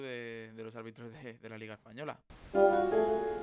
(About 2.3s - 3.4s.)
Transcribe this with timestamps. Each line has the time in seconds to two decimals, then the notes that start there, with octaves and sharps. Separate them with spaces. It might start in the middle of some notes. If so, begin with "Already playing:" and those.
2.55 G3 F4
2.73 F#4
2.91 A3 G#4